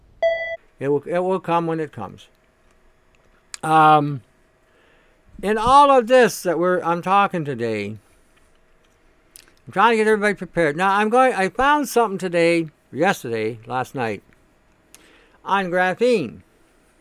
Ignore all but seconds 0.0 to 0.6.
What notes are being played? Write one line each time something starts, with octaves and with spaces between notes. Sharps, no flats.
E5